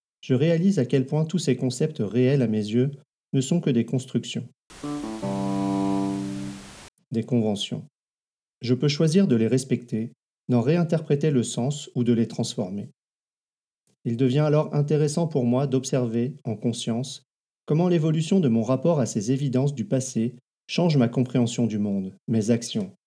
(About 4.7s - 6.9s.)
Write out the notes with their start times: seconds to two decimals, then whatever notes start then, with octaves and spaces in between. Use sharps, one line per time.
4.83 D3
5.03 A2
5.22 G2 C3 G3 D4